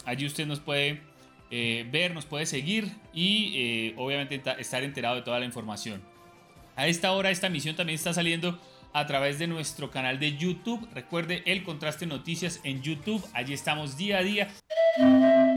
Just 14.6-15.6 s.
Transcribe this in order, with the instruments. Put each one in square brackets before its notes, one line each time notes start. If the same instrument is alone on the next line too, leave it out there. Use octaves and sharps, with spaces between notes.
[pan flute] D#5
E5
E5
[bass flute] C4 [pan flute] D#5
[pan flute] E5